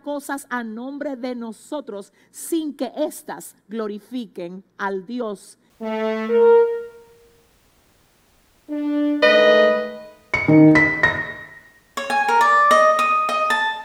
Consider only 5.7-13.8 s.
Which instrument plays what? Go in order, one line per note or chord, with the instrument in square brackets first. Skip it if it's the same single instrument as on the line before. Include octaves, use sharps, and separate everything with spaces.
[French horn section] A3
A#4
D4
[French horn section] D#3 G#3 A3 [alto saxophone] B4 [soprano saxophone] D#5
[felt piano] C#7
D#3
B6
A#6
[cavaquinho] C#5
G#5
A#4
D5
D#5
D#6
D#5
A5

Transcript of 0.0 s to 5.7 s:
cosas a nombre de nosotros sin que éstas glorifiquen al Dios